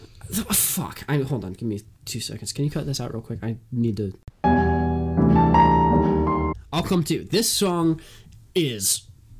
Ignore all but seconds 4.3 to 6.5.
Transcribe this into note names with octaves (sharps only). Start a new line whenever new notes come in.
E2 B2 G3 G#5
D2 C3 E3 G3
A5
A#5
D#2 D#3 G3
C6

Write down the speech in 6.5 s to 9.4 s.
I'll come too. This song is